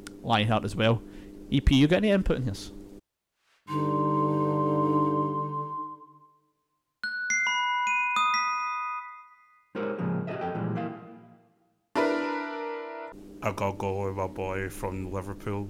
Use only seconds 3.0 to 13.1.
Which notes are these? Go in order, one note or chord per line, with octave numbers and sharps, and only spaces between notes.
G2 D3 D#4 C6
F#6
C7
B5
D#7
D#6
B6
G#3 D#4 G4 A#4 C5 C#5
A2 C#3 F3 G#3 A#3
F#4 G4 A4 B4 D#5 E5
F2 A4 G5
A#2 E3 F3 G3 G#3
A#3 E4 F5
D4 E4 A#4 B4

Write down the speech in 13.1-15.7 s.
I gotta go with my boy from Liverpool.